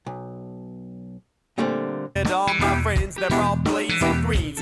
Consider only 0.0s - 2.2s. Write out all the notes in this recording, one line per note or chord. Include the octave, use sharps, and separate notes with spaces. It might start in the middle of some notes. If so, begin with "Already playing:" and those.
B1
A#2 D3 G3 A3 A#3 C4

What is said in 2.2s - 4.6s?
at all my friends, they're all blazing greens.